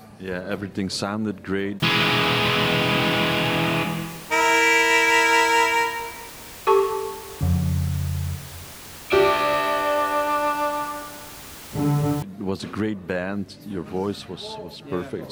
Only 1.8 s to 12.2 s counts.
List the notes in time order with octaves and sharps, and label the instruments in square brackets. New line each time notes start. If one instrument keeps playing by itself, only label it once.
[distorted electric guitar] E3 G#3
[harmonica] E4 A#4
[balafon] G4 A4 A5 C#6
[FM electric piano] F2 C#3
[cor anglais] D4 [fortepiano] G4 [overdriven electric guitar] D5 E5
[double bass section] D3